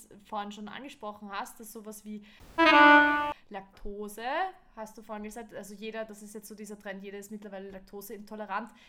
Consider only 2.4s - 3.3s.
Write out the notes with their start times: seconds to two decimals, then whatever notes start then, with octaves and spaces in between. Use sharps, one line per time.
2.59 E4
2.66 D#4
2.73 D4